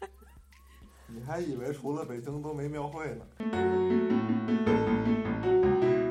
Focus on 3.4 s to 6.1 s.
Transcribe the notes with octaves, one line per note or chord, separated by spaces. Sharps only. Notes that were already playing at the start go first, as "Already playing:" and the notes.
Already playing: A3
F#2 F#4
F#3
A3
A2
A2
A3
A1 A4
A1
A3
A1
F#3 F#4
C#2
B2 E4